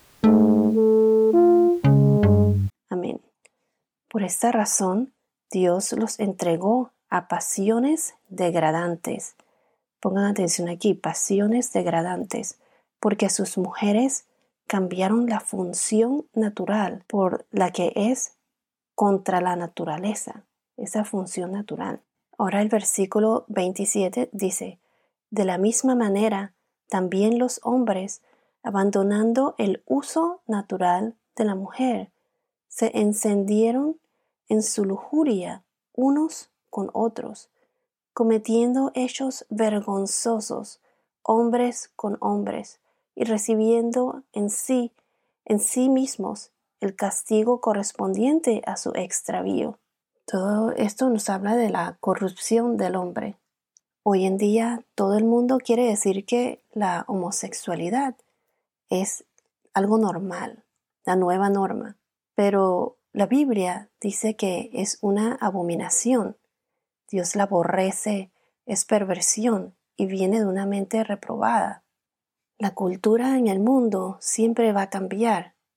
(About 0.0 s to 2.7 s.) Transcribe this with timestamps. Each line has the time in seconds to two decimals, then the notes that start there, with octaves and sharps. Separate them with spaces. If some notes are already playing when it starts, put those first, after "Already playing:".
0.24 G#2 A3
0.76 A4
1.33 F4
1.84 C#3 G#3
2.23 G2